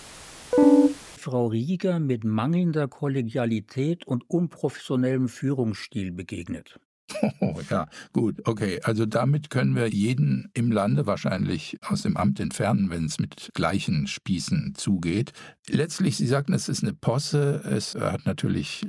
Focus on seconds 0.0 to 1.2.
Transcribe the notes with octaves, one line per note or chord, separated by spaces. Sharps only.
C#4 D4 B4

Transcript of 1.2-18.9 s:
Frau Rieger mit mangelnder Kollegialität und unprofessionellem Führungsstil begegnet. Oh, ja, gut, okay. Also damit können wir jeden im Lande wahrscheinlich aus dem Amt entfernen, wenn es mit gleichen Spießen zugeht. Letztlich, Sie sagten, es ist eine Posse, es hat natürlich